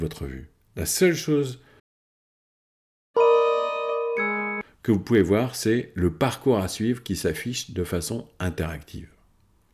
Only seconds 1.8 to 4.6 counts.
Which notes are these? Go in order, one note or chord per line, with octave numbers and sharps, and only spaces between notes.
A#4 D5 D#5 B5 C6 D#7
G#3 E6 G#6 C#7